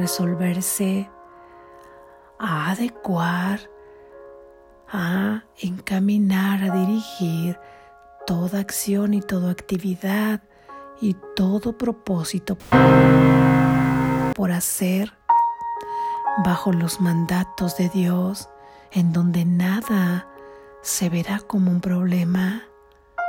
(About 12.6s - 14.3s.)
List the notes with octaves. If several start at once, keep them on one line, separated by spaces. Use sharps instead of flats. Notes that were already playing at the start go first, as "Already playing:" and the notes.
C2 C3 D#3 C4